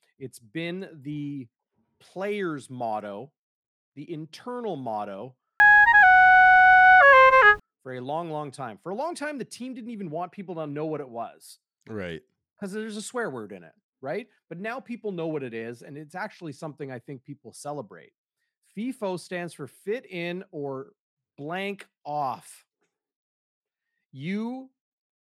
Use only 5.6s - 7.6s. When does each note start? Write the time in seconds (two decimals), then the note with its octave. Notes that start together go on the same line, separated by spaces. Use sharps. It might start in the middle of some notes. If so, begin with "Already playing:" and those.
Already playing: G#5
5.86 A#5
5.93 G#5
6.03 F#5
7.01 C#5
7.13 C5
7.31 C5
7.42 G#4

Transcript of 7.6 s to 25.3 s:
for a long, long time. For a long time, the team didn't even want people to know what it was Right. because there's a swear word in it, right? But now people know what it is, and it's actually something I think people celebrate. FIFO stands for fit in or blank off. You